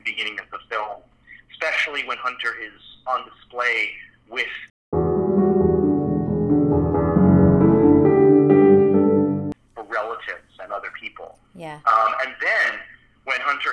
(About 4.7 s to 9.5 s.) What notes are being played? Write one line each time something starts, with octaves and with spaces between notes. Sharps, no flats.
E2 F#4
G3
G3 F#4
E2
D3
E1
E1
D3
E2
E2
F#1
E2
A3 E4
D3
D3 G4
D3
G2 G4
G2
G2 A4
D3